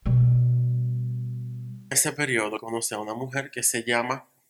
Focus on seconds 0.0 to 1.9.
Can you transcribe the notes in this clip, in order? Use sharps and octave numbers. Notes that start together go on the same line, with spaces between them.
B2 G3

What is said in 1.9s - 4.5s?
ese periodo, conocí a una mujer que se llama,